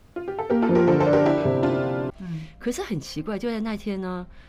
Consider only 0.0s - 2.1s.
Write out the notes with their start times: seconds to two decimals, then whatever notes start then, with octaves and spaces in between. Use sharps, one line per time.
0.16 F4
0.28 G4
0.39 A4
0.50 A#3 G4 A#4
0.62 F4 A4
0.69 F3
0.75 G4 A#4
0.87 D3 A4 C5
1.00 A4 C5
1.06 D4
1.13 G4 A#4
1.25 D4 E4 G4
1.45 C3
1.63 D4 F4